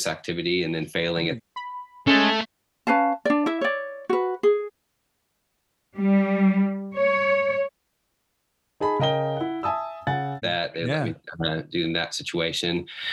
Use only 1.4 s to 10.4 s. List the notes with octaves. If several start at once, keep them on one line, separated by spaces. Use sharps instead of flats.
B5
G#3 A3 C#4
C#4 B4 F5 A5
D4 D5
E4 E5
C#5 D5
F#4 B4
G#4
G3
C#5
D#4 G#4 A5 B5
C#3 A#4 D#5 G5 G7
E4 F#5
E5 G#5 A5 D#6 E6
C#3 F#5 G#5 A6